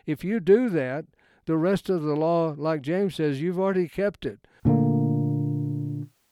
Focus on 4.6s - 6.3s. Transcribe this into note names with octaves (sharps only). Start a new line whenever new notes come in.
A#2 D3 A3 A#3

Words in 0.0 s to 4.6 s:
If you do that, the rest of the law, like James says, you've already kept it.